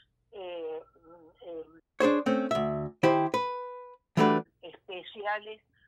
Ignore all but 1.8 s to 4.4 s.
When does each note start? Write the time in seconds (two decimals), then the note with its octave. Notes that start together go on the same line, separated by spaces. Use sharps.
2.00 D4 G#4 C5 C#5
2.26 A3 C4 C#4
2.51 D2 E5
3.03 D#3 E4 G4 C5
3.34 B4
4.17 E3 G3 A3 D4 F#4 B4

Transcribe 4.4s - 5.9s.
especiales